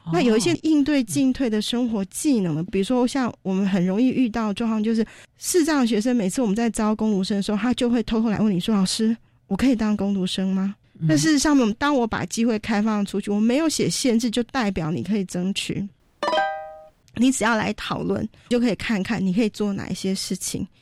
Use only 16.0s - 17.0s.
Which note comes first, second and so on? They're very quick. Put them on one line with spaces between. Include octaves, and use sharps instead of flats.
D5 B5 D#5 G5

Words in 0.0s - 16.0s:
那有一些应对进退的生活技能，比如说像我们很容易遇到状况，就是视障学生每次我们在招攻读生的时候，他就会偷偷来问你说：“老师，我可以当攻读生吗？”但事实上面，当我把机会开放出去，我没有写限制，就代表你可以争取。